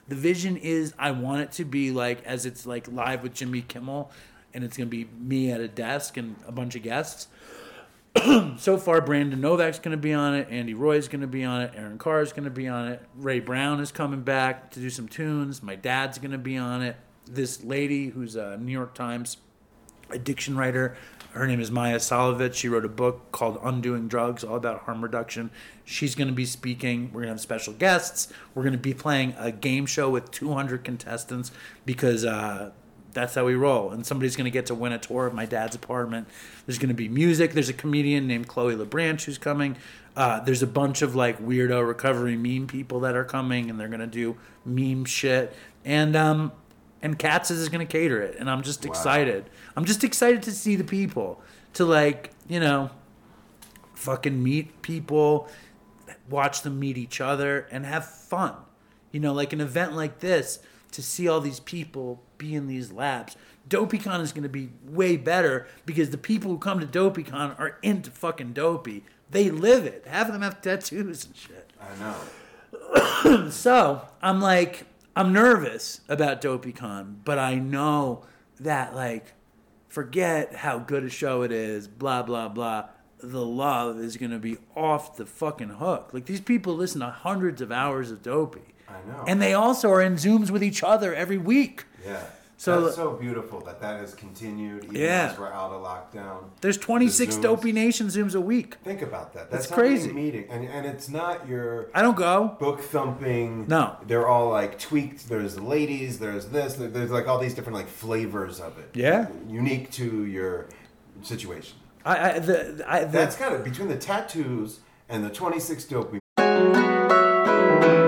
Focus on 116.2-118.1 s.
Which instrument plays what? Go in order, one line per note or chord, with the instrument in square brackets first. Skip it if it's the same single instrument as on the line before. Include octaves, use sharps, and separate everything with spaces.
[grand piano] G#3 [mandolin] F#4 C#5 G#5
[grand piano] F#3
[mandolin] B3 D#4 F#4
F#4 C#5 E5
[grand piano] G#3 [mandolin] C#4 E4 B4 E5
[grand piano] F#3
D#3
[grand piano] E3 [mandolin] A3 C#4 E4 B4
[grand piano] E3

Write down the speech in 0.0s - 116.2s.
The vision is I want it to be like, as it's like live with Jimmy Kimmel, and it's going to be me at a desk and a bunch of guests. so far, Brandon Novak's going to be on it. Andy Roy's going to be on it. Aaron Carr is going to be on it. Ray Brown is coming back to do some tunes. My dad's going to be on it. This lady who's a New York Times addiction writer. Her name is Maia Szalavitz. She wrote a book called Undoing Drugs, all about harm reduction. She's going to be speaking. We're going to have special guests. We're going to be playing a game show with 200 contestants because uh, that's how we roll. And somebody's going to get to win a tour of my dad's apartment. There's going to be music. There's a comedian named Chloe LeBranch who's coming. Uh, there's a bunch of like weirdo recovery meme people that are coming, and they're going to do meme shit. And um, and Katz's is going to cater it, and I'm just excited. I'm just excited to see the people, to like you know, fucking meet people, watch them meet each other, and have fun. You know, like an event like this, to see all these people be in these labs. DopeyCon is going to be way better because the people who come to DopeyCon are into fucking dopey. They live it. Half of them have tattoos and shit. I know. so I'm like, I'm nervous about DopeyCon, but I know that like, forget how good a show it is, blah blah blah. The love is gonna be off the fucking hook. Like these people listen to hundreds of hours of Dopey, I know. and they also are in zooms with each other every week. Yeah. So- that's so beautiful that that has continued even Yeah. as we're out of lockdown. There's 26 The Dopey Nation zooms a week. Think about that. That's That's crazy. Meeting and and it's not your I don't go. book thumping. No. they're all like tweaked. There's ladies. There's this. There's like all these different like flavors of it. Yeah. unique to your situation. I, I the, I, the That's kind of between the tattoos and the 26 dopey